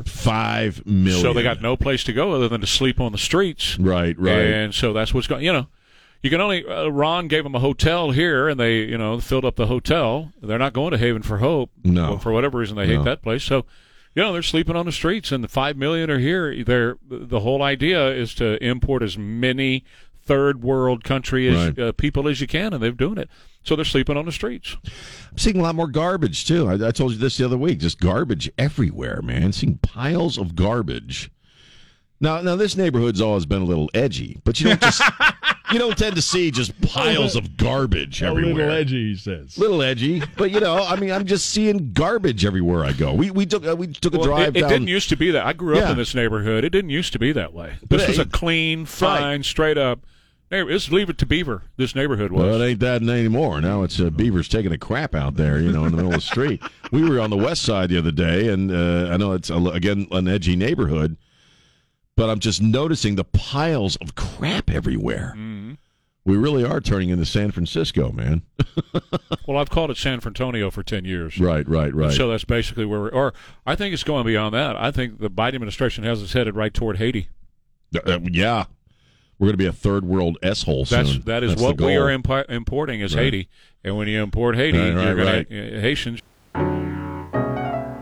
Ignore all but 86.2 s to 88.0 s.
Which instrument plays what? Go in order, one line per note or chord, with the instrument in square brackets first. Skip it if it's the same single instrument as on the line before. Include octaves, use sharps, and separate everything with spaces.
[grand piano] F2 D3 F#3
C2 B2 G#3 C#4 D#5
F#5
F5
E5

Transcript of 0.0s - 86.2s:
Five million. So they got no place to go other than to sleep on the streets. right, right. And so that's what's going. You know, you can only. Uh, Ron gave them a hotel here, and they, you know, filled up the hotel. They're not going to Haven for Hope. No. for whatever reason they hate No. that place. So, you know, they're sleeping on the streets, and the five million are here. They're the whole idea is to import as many third world country as Right. uh, people as you can, and they're doing it. So they're sleeping on the streets. I'm seeing a lot more garbage too. I, I told you this the other week. Just garbage everywhere, man. Seeing piles of garbage. Now, now this neighborhood's always been a little edgy, but you don't just you don't tend to see just piles of garbage a everywhere. little edgy, he says. Little edgy, but you know, I mean, I'm just seeing garbage everywhere I go. We we took uh, we took a Well, drive it, it down. didn't used to be that. I grew up Yeah. in this neighborhood. It didn't used to be that way. This But was a it- clean, fine, straight up. neighbor- Let's leave it to Beaver. This neighborhood was. Well, it ain't that anymore. Now it's uh, beavers taking a crap out there, you know, in the middle of the street. We were on the west side the other day, and uh, I know it's a, again an edgy neighborhood, but I'm just noticing the piles of crap everywhere. Mm-hmm. We really are turning into San Francisco, man. Well, I've called it San Francisco for ten years. right, right, right. So that's basically where we're. Or I think it's going beyond that. I think the Biden administration has us headed right toward Haiti. Uh, yeah, we're going to be a third world s hole That's soon. that is That's what we are impo- importing is Right. Haiti. And when you import Haiti, Right, right, you're gonna uh, Haitians.